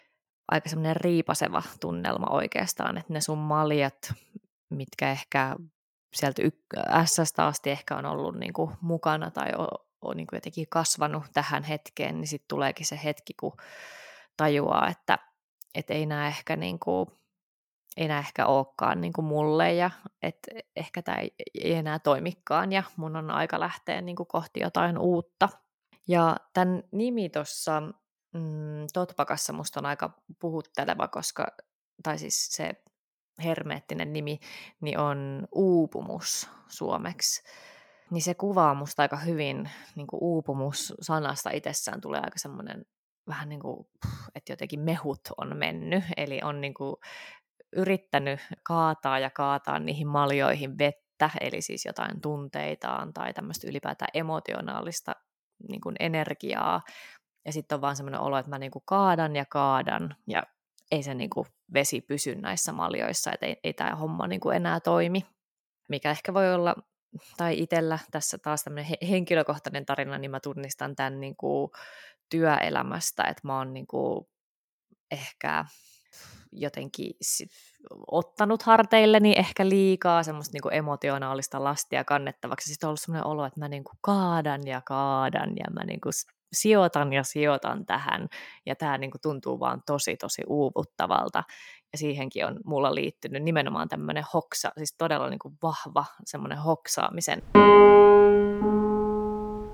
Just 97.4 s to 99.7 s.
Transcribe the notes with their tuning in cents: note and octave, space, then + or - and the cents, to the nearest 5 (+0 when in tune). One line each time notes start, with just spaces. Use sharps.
G#3 -25
G#3 +25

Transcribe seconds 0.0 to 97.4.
aika semmoinen riipaseva tunnelma oikeastaan, että ne sun maljat, mitkä ehkä sieltä s asti ehkä on ollut niin kuin mukana tai on, on niin kuin jotenkin kasvanut tähän hetkeen, niin sitten tuleekin se hetki, kun tajuaa, että et ei nämä ehkä niin kuin enää ehkä olekaan niin kuin mulle ja että ehkä tämä ei, ei enää toimikaan ja mun on aika lähteä niin kuin kohti jotain uutta. Ja tämän nimi tuossa mm, Totpakassa musta on aika puhutteleva, koska, tai siis se hermeettinen nimi, niin on uupumus suomeksi. Niin se kuvaa musta aika hyvin, niin kuin uupumus sanasta itsessään tulee aika semmoinen vähän niin kuin, että jotenkin mehut on mennyt, eli on niin kuin yrittänyt kaataa ja kaataa niihin maljoihin vettä, eli siis jotain tunteitaan tai tämmöistä ylipäätään emotionaalista niin kuin energiaa. Ja sitten on vaan semmoinen olo, että mä niin kuin kaadan ja kaadan ja ei se niin kuin vesi pysy näissä maljoissa, että ei, ei tämä homma niin kuin enää toimi. Mikä ehkä voi olla, tai itsellä tässä taas tämmöinen henkilökohtainen tarina, niin mä tunnistan tämän niin kuin työelämästä, että mä oon niin kuin ehkä jotenkin ottanut harteilleni ehkä liikaa semmoista niin emotionaalista lastia kannettavaksi. Sitten on ollut semmoinen olo, että mä niin kuin kaadan ja kaadan ja mä niin kuin sijoitan ja sijoitan tähän. Ja tämä niin kuin tuntuu vaan tosi tosi uuvuttavalta. Ja siihenkin on mulla liittynyt nimenomaan tämmöinen hoksa, siis todella niin kuin vahva semmoinen hoksaamisen